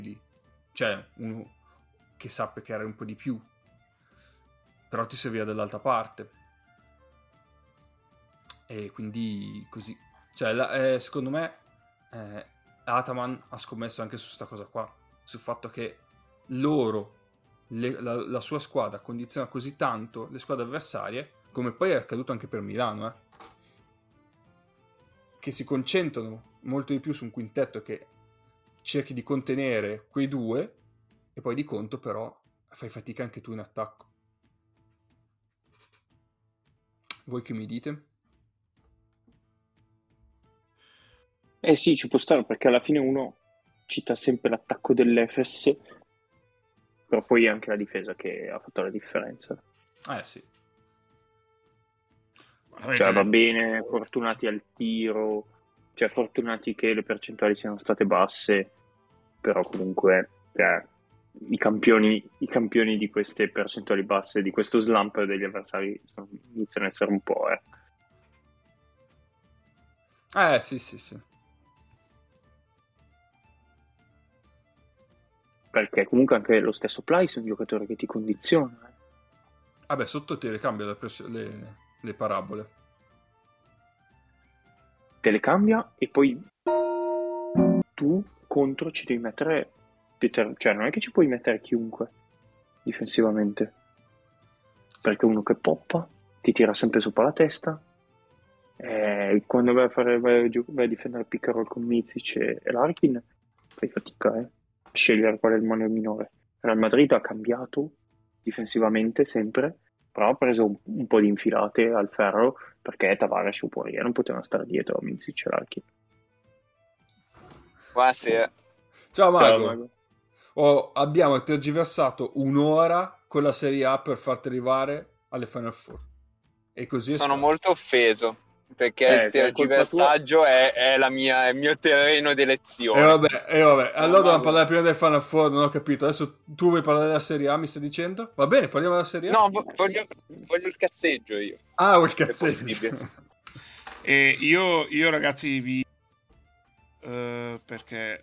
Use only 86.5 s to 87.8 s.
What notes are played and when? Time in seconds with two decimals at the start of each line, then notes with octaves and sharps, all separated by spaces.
86.66 F4 D#5 A#5
87.55 F3 F#3 A3 C4 F#4 D5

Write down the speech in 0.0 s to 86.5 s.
lì. Cioè, uno che sappia creare un po' di più. Però ti serviva dall'altra parte. E quindi così. Cioè, la, eh, secondo me, eh, Ataman ha scommesso anche su questa cosa qua. Sul fatto che loro, le, la, la, sua squadra, condiziona così tanto le squadre avversarie, come poi è accaduto anche per Milano, eh, che si concentrano molto di più su un quintetto che cerchi di contenere quei due e poi di conto però fai fatica anche tu in attacco. Voi che mi dite? Eh sì, ci può stare perché alla fine uno cita sempre l'attacco dell'Efes, però poi è anche la difesa che ha fatto la differenza. Eh sì. Cioè va bene, fortunati al tiro, cioè fortunati che le percentuali siano state basse, però comunque cioè, i, campioni, i campioni di queste percentuali basse, di questo slump degli avversari iniziano a essere un po', eh. Eh sì, sì, sì. Perché comunque anche lo stesso Plyce è un giocatore che ti condiziona. Eh. Vabbè, sotto ti ricambia le, pres- le, le parabole. Te le cambia e poi